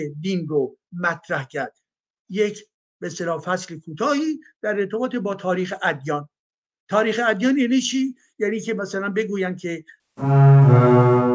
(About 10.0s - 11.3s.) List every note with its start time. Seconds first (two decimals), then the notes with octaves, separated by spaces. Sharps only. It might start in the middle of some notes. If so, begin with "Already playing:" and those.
10.20 C#3
10.67 B2